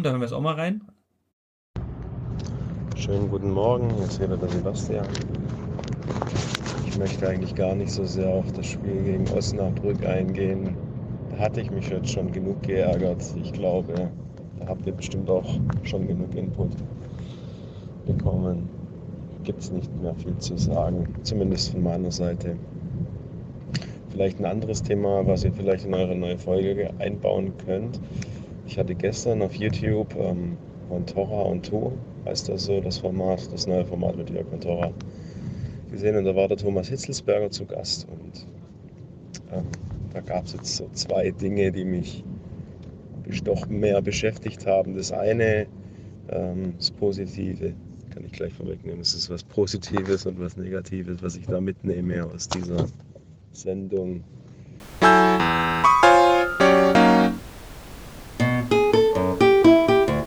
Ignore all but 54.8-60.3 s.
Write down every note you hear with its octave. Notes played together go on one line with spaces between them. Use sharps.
F#3 E4 A4 G#5 E6 G6
E2
B5 C#6 D#6
F4 C5 C#5 G#5 F6
F#3 C#4 G4 C#5 D5
F#3 A#3 C#4 D#4 F5
B2
G#4
A4
F#2
G4
E4
G4
D2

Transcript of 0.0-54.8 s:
Da hören wir es auch mal rein. Schönen guten Morgen, jetzt wieder der Sebastian. Ich möchte eigentlich gar nicht so sehr auf das Spiel gegen Osnabrück eingehen. Da hatte ich mich jetzt schon genug geärgert. Ich glaube, da habt ihr bestimmt auch schon genug Input bekommen. Gibt es nicht mehr viel zu sagen, zumindest von meiner Seite. Vielleicht ein anderes Thema, was ihr vielleicht in eure neue Folge einbauen könnt. Ich hatte gestern auf YouTube ähm, Montora und To, heißt das so, das Format, das neue Format mit Jörg Montora, gesehen und da war der Thomas Hitzelsberger zu Gast und ähm, da gab es jetzt so zwei Dinge, die mich doch mehr beschäftigt haben. Das eine, ähm, das Positive, kann ich gleich vorwegnehmen, es ist was Positives und was Negatives, was ich da mitnehme aus dieser Sendung.